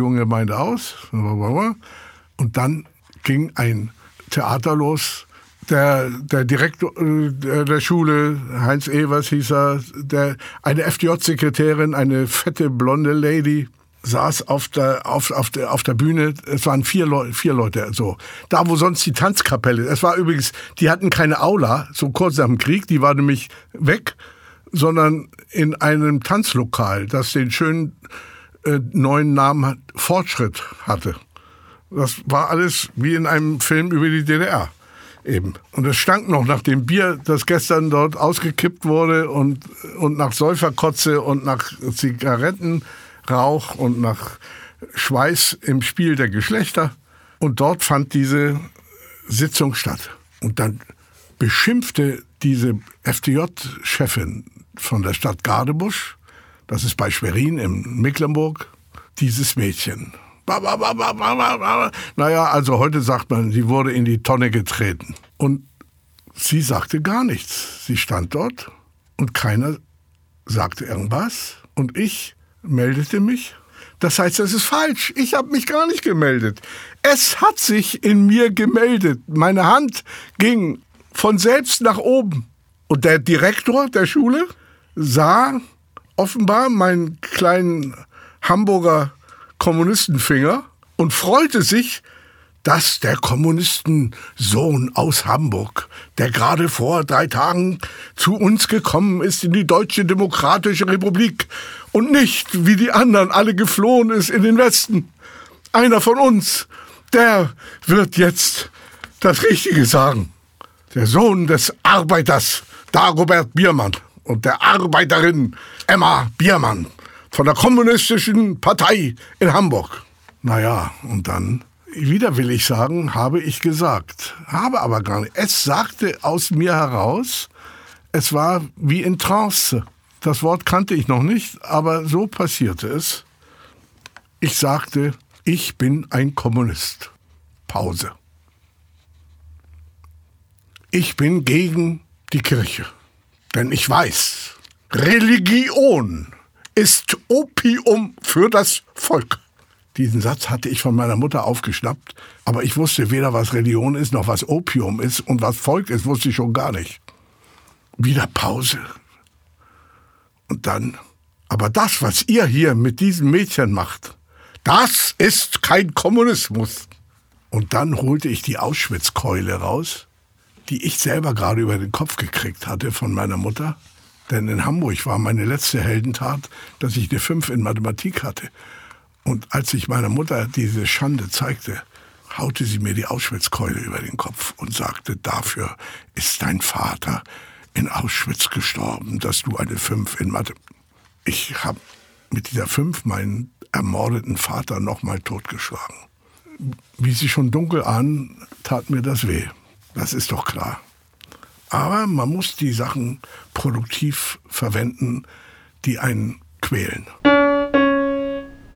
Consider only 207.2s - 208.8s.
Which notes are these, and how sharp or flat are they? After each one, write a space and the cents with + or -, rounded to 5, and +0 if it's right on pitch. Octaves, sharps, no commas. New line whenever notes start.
C#4 +45
C#4 -5